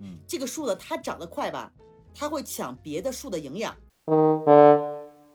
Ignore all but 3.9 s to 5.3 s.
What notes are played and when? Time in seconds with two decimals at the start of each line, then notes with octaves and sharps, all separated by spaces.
4.08 D#3
4.46 D3